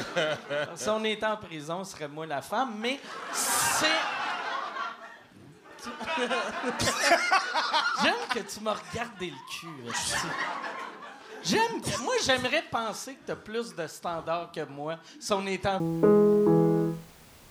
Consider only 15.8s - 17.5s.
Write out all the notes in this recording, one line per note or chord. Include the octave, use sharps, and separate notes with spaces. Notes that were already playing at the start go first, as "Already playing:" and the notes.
Already playing: E3
G#3
E3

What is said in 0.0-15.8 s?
si on était en prison, ce serait moi la femme, mais c'est. J'aime que tu m'as regardé le cul. Moi, j'aimerais penser que tu as plus de standards que moi si on était en